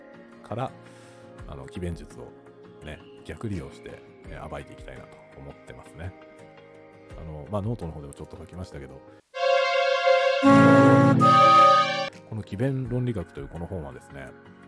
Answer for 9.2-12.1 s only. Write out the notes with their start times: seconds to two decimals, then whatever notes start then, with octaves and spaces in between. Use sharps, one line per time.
9.33 C5 C#5 F5
10.43 A2 C3 E3 C#4
11.21 C#5 D5 G5 D#6